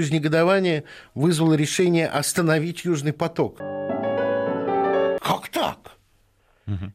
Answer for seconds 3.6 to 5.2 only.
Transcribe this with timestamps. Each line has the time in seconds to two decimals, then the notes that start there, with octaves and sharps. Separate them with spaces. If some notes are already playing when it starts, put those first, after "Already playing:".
Already playing: G2 D3 G3 C#5
3.89 A2 G3 C#4 E5
4.03 C#5
4.17 B4
4.46 B2 F#3 C#4 A4
4.67 G4
4.74 A4
4.84 D5
4.93 C#5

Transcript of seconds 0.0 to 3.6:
же негодование вызвало решение остановить Южный поток.